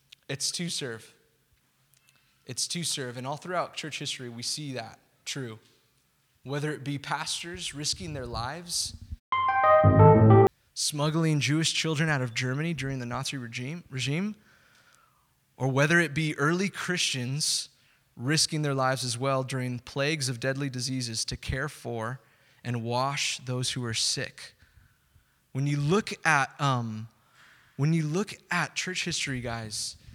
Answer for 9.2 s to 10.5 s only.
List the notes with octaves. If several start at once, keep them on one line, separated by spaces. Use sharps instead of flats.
C6
G5
D#5
G#1
A4
A2
G4